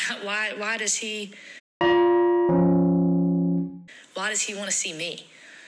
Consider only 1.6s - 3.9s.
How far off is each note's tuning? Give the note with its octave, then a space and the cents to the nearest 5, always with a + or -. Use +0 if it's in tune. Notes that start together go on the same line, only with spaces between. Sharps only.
F4 +0 D5 -20 A#5 +35
F3 +0 C#4 +0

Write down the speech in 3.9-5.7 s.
why does he want to see me?